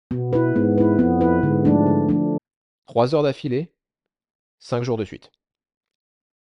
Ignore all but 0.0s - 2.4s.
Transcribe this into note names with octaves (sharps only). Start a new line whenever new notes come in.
B2 B3
E4 B4
G#2 B3
E4 B4
F2 B3
E4 B4
G#2 D3
F3 A3 D4
D3
F3 A3 D4